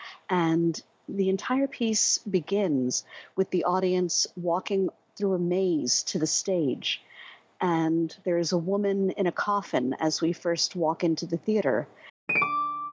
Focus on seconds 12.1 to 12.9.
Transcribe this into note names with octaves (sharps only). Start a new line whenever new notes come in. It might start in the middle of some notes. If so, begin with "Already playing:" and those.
D#7
D7
D6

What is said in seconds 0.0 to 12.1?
And the entire piece begins with the audience walking through a maze to the stage. And there is a woman in a coffin as we first walk into the theater,